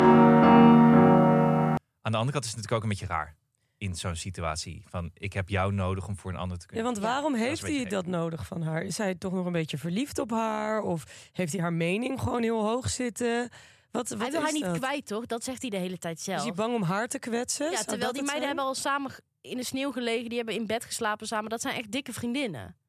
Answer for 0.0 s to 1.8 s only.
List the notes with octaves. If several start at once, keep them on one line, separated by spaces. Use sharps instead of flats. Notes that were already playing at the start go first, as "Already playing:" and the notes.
Already playing: F#2 D#3 F#3 A#3
F#2 D#3 F#3 A#3
F#2 D#3 F#3 A#3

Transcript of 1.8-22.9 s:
Aan de andere kant is het natuurlijk ook een beetje raar. In zo'n situatie. Van ik heb jou nodig om voor een ander te Ja, kunnen. want Ja, waarom dat is heeft hij dat nodig van haar? Is hij toch nog een beetje verliefd op haar? Of heeft hij haar mening gewoon heel hoog zitten? Wat, wat Hij wil is haar niet dat? kwijt, toch? Dat zegt hij de hele tijd Is zelf. hij bang om haar te kwetsen? ja, terwijl die meiden zijn? hebben al samen in de sneeuw gelegen. Die hebben in bed geslapen samen. Dat zijn echt dikke vriendinnen.